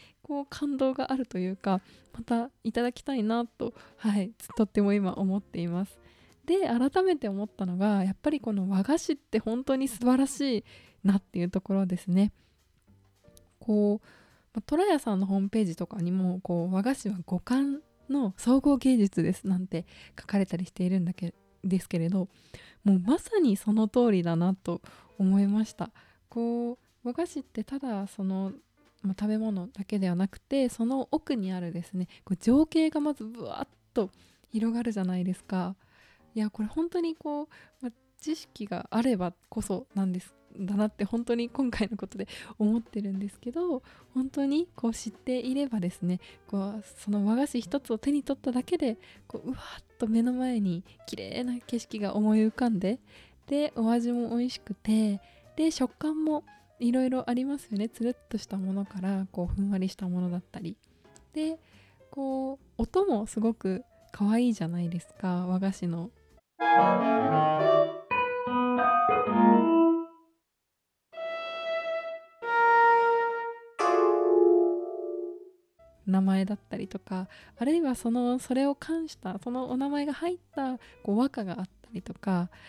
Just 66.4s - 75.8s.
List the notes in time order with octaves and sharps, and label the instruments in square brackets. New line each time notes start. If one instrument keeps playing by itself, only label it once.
[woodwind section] A#3 E4 F5 G#5
B2 D#3 F#3 G3 A#3
A3 A#3 C#4
A2 C4
D#3
E4 F#4 G4 D5
[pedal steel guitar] B4
B3
F5 F#5 D#6 G6
G#4 B4 D#6
G#3 A#3 F4
E4
[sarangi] E5
A#4
[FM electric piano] F4 F#4 G#4 A4 D5 E5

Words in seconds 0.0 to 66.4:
こう感動があるというかまたいただきたいなとはいとっても今思っています。で改めて思ったのがやっぱりこの和菓子って本当に素晴らしいなっていうところですね。こう虎屋さんのホームページとかにもこう和菓子は五感の総合芸術ですなんて書かれたりしているんだけですけれどもうまさにその通りだなと思いました。こう和菓子ってただその、まあ、食べ物だけではなくてその奥にあるですねこう情景がまずブワッと広がるじゃないですか。いやこれ本当にこう、ま、知識があればこそなんですだなって本当に今回のことで 思ってるんですけど本当にこう知っていればですねこうその和菓子一つを手に取っただけでこううわっと目の前に綺麗な景色が思い浮かんででお味も美味しくてで食感もいろいろありますよね。つるっとしたものからこうふんわりしたものだったり。でこう音もすごく可愛いじゃないですか和菓子の。